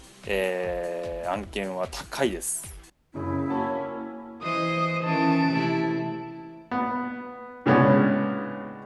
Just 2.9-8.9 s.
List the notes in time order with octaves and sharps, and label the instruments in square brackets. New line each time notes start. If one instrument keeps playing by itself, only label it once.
[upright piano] F#1 C#3 [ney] E4
[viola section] A#3 C#4 [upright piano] F#4 A5 B5
[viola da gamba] E3 C5 D#5 [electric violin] D#6
[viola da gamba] D#3 E3 C#4 [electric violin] A5 D7
[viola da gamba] C3 A3 E4
[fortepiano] B3
A2 C#3 G#3 B3 C#4 D4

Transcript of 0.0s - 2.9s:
えー案件は高いです、